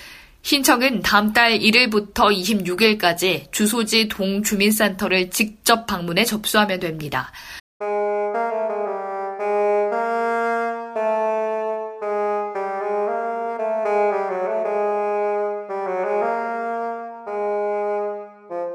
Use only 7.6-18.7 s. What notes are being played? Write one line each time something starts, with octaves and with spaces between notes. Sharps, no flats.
G#3
A#3
A3
G#3
G3
G#3
A#3
A3
G#3
G3
G#3
A#3
A3
G#3
G3
F#3
A3
G#3
G3
F#3
G#3
A#3
G#3
F3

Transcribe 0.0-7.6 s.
신청은 다음 달 1일부터 26일까지 주소지 동주민센터를 직접 방문해 접수하면 됩니다.